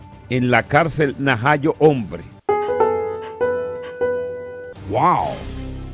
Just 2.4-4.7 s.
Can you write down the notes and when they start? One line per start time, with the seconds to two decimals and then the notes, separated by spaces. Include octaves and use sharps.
2.49 G#4
2.68 B4
2.80 A4
3.41 B4
4.01 B4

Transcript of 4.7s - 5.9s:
¡Wow!